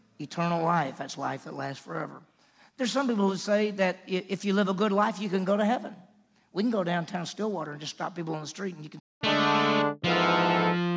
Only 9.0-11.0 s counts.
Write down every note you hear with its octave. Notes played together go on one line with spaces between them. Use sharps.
D3 G#3 A3 D4
G#2 E3 F3 B3 F4 A4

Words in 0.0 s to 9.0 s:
Eternal life. That's life that lasts forever. There's some people who say that if you live a good life, you can go to heaven. We can go downtown Stillwater and just stop people on the street and you can